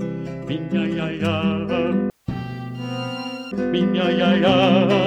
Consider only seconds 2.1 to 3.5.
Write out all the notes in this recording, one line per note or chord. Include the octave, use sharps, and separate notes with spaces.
B2 F3 A3 G4
B3 C4 F6